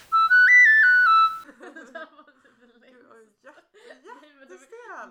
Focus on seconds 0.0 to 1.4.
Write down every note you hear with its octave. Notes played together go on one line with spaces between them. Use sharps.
E6
F#6
B6
A6
F#6
E6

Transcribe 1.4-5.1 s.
Det här var typ det längsta. jätte, Nej, det- jättestel!